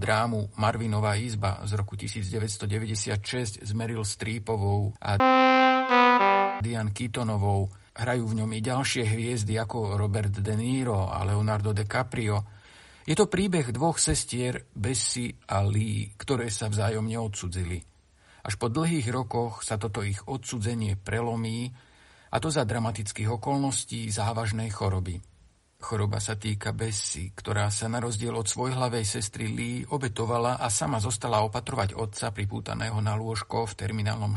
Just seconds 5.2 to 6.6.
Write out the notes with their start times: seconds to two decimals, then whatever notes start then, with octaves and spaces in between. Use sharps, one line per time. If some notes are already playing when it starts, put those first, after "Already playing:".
Already playing: C4
5.90 B3
6.19 G3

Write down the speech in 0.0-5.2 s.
drámu Marvinová izba z roku 1996 s Meryl Streepovou a